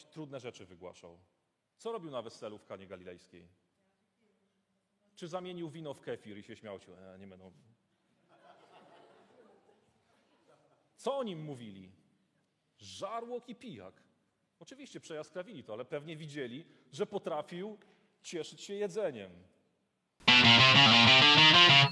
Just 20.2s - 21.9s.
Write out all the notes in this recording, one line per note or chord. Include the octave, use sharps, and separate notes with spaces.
B2
A#2
C3
C#3
A2
A#2
C3
D3
D#3
F3
C#3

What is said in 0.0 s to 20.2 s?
trudne rzeczy wygłaszał. Co robił na weselu w Kanie Galilejskiej? Czy zamienił wino w kefir i się śmiał? E, nie będą. Co o nim mówili? Żarłok i pijak. Oczywiście przejaskrawili to, ale pewnie widzieli, że potrafił cieszyć się jedzeniem.